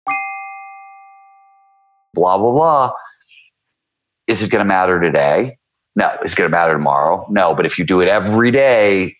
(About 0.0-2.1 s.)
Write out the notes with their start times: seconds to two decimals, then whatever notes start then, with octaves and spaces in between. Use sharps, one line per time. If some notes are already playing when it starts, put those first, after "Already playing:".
0.07 G5 D6 C7 D#7